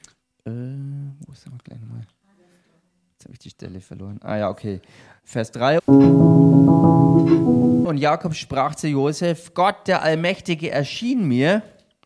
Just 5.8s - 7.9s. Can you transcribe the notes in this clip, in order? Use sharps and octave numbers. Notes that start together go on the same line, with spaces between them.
C#3
E3
E3
C#3
C#3
E3
E3
C#3
E4
E4
B3
B3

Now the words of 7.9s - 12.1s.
Und Jakob sprach zu Josef, Gott der Allmächtige erschien mir